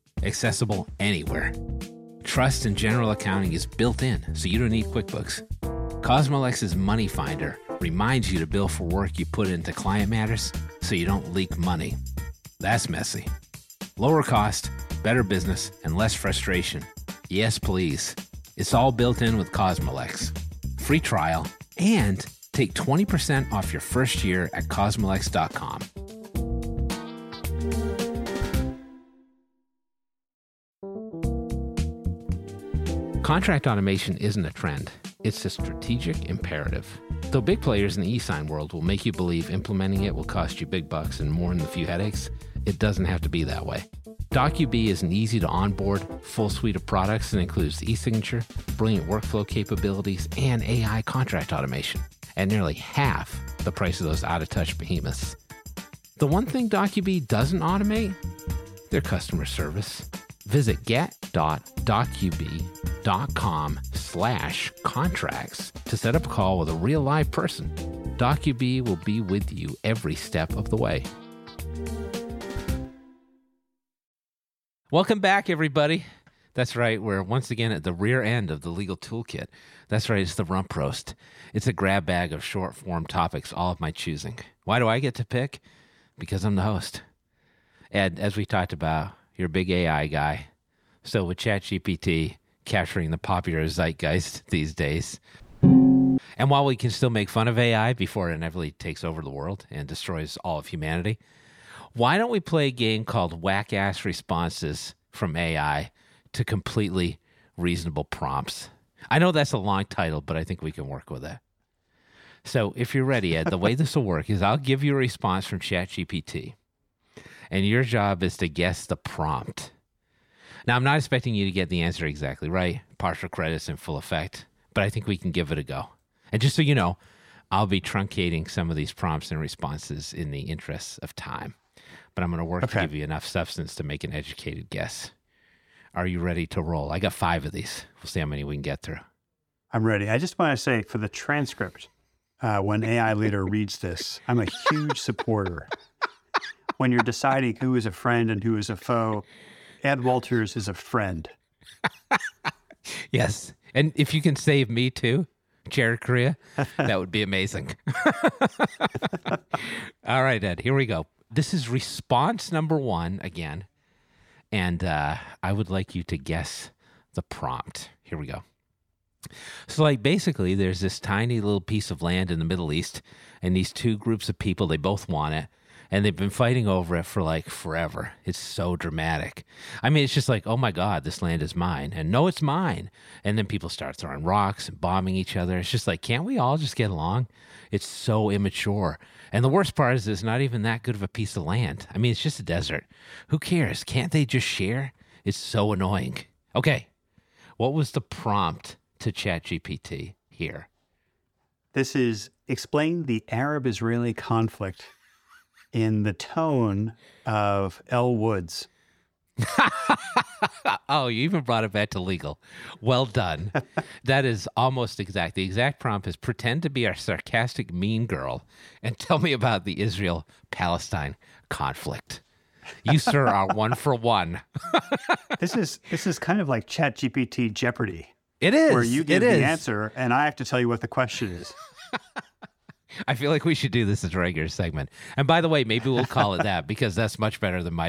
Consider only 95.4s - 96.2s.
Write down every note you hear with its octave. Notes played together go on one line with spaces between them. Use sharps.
C#3 F#3 C4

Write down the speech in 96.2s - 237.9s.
and while we can still make fun of AI before it inevitably takes over the world and destroys all of humanity, why don't we play a game called Whack Ass Responses from AI to completely reasonable prompts? I know that's a long title, but I think we can work with that. So if you're ready, Ed, the way this will work is I'll give you a response from ChatGPT and your job is to guess the prompt. Now, I'm not expecting you to get the answer exactly right, partial credits in full effect, but I think we can give it a go. And just so you know, I'll be truncating some of these prompts and responses in the interests of time, but I'm going to work to give you enough substance to make an educated guess. Are you ready to roll? I got five of these. We'll see how many we can get through. I'm ready. I just want to say for the transcript, uh, when AI leader reads this, I'm a huge supporter. When you're deciding who is a friend and who is a foe, Ed Walters is a friend. Yes. And if you can save me too, Jared Correa, that would be amazing. All right, Ed, here we go. This is response number one again. And uh, I would like you to guess the prompt. Here we go. So, like, basically, there's this tiny little piece of land in the Middle East, and these two groups of people, they both want it, and they've been fighting over it for like forever. It's so dramatic. I mean, it's just like, oh my God, this land is mine. And no, it's mine. And then people start throwing rocks and bombing each other. It's just like, can't we all just get along? It's so immature. And the worst part is, it's not even that good of a piece of land. I mean, it's just a desert. Who cares? Can't they just share? It's so annoying. Okay. What was the prompt to ChatGPT here? This is explain the Arab Israeli conflict in the tone of Elle Woods. oh, you even brought it back to legal. Well done. that is almost exact. The exact prompt is pretend to be our sarcastic mean girl and tell me about the Israel Palestine conflict. You, sir, are one for one. this is this is kind of like Chat GPT Jeopardy. It is. Where you give the answer and I have to tell you what the question is. I feel like we should do this as a regular segment. And by the way, maybe we'll call it that because that's much better than my